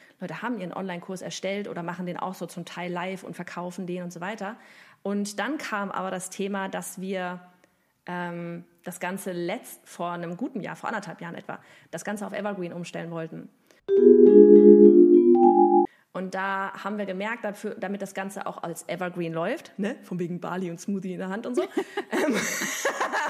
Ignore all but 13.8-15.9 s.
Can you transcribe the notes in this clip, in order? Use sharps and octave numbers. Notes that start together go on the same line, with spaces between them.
G4
B3 F4 G#4
G#3 D4 F4 G#4
G#3 D4 F4 G#4
B3 D4 F4
B3 F4
G5
G#3 D4 F4 G#5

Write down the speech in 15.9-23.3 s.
Und da haben wir gemerkt, dafür, damit das Ganze auch als Evergreen läuft, ne, von wegen Bali und Smoothie in der Hand und so, ähm,